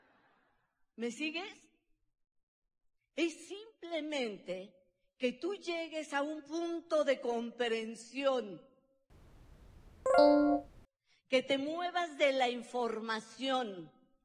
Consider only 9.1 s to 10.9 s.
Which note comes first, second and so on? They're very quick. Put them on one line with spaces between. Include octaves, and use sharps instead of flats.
C5 C#5 F5 D4